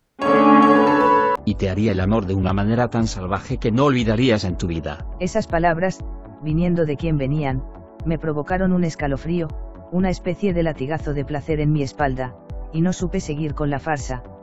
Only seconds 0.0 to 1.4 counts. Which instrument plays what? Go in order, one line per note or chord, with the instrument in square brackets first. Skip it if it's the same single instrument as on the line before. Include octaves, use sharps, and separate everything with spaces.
[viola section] D3 A3 C#4 [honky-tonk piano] C#5
[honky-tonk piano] C#5
B4
A4
B4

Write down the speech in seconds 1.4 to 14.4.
y te haría el amor de una manera tan salvaje que no olvidarías en tu vida. Esas palabras, viniendo de quien venían, me provocaron un escalofrío, una especie de latigazo de placer en mi espalda, y no supe seguir con la farsa,